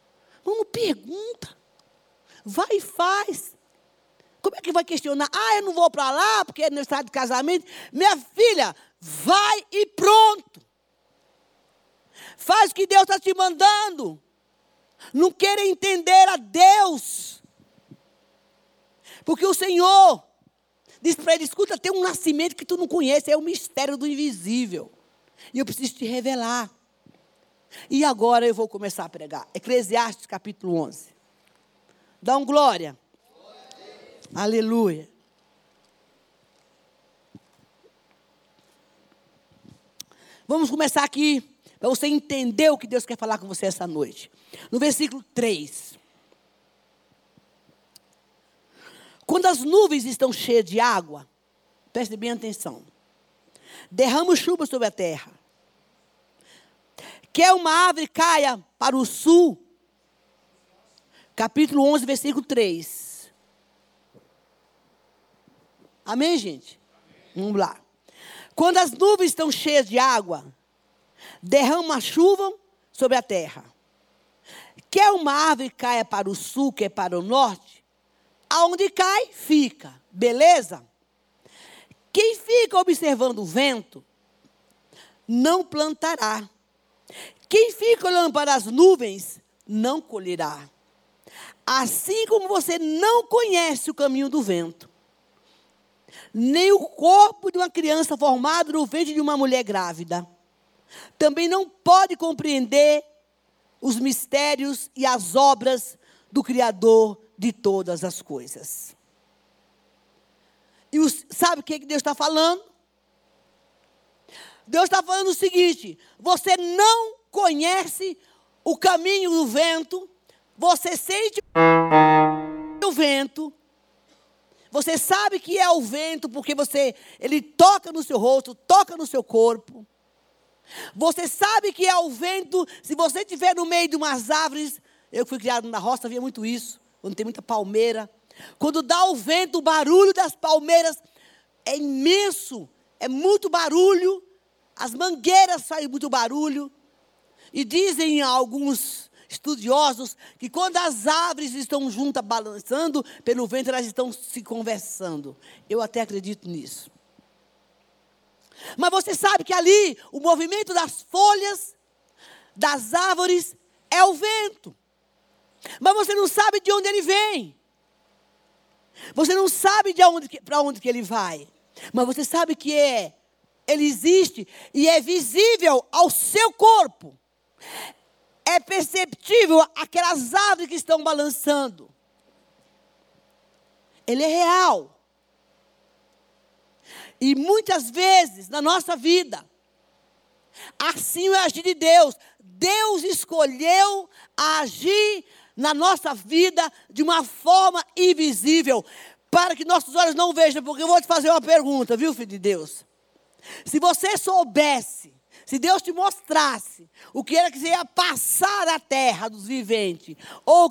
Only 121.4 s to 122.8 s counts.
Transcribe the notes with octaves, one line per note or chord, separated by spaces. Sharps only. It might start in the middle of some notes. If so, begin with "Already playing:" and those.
E3
D#3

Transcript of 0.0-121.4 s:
Vamos, pergunta. Vai e faz. Como é que vai questionar? Ah, eu não vou para lá porque é no estado de casamento. Minha filha, vai e pronto. Faz o que Deus está te mandando. Não queira entender a Deus. Porque o Senhor diz para ele: escuta, tem um nascimento que tu não conhece, é o mistério do invisível. E eu preciso te revelar. E agora eu vou começar a pregar. Eclesiastes capítulo 11. Dá um glória. Aleluia. Vamos começar aqui, para você entender o que Deus quer falar com você essa noite. No versículo 3. Quando as nuvens estão cheias de água, preste bem atenção. Derrama chuva sobre a terra. Quer uma árvore caia para o sul. Capítulo 11, versículo 3. Amém, gente? Vamos lá. Quando as nuvens estão cheias de água, derrama a chuva sobre a terra. Quer uma árvore caia para o sul, quer para o norte, aonde cai, fica. Beleza? Quem fica observando o vento, não plantará. Quem fica olhando para as nuvens, não colherá. Assim como você não conhece o caminho do vento, nem o corpo de uma criança formado no ventre de uma mulher grávida. Também não pode compreender os mistérios e as obras do Criador de todas as coisas. E os, sabe o que Deus está falando? Deus está falando o seguinte: você não conhece o caminho do vento, você sente